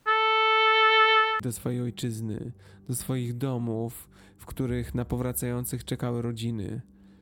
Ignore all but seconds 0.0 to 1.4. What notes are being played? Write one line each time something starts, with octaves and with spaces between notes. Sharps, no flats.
A4